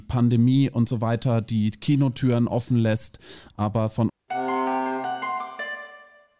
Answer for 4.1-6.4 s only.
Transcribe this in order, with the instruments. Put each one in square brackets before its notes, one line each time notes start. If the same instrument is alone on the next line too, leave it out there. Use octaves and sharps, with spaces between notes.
[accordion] C3 [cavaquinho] F#5
[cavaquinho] C6
G4
C5
F#5
C6
D6
D5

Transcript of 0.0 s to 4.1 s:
Pandemie und so weiter die Kinotüren offen lässt. Aber von